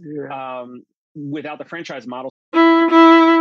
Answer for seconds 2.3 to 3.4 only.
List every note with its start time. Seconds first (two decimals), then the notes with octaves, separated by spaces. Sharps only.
2.54 E4
2.91 E4